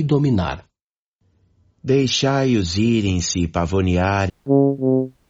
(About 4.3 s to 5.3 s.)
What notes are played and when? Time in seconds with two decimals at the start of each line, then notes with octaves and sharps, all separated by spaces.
4.49 C#3
4.80 C3